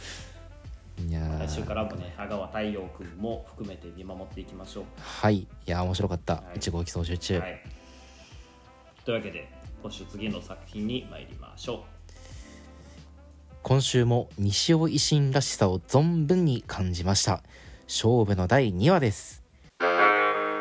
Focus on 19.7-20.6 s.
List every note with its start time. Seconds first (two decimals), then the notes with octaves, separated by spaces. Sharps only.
19.80 F2
19.98 G#2
20.16 D#3
20.34 G#2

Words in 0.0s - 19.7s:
いやー。来週からもね阿川太陽君も含めて見守っていきましょう。はい。いやー面白かった、はい。1号機操縦中、はい、というわけで今週次の作品に参りましょ今週も西尾維新らしさを存分に感じました。勝負の第2話です。